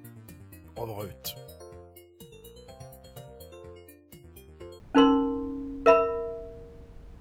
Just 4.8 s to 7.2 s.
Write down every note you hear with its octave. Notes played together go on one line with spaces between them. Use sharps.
C#4 D#4 A#4 C6
A#4 E5 B5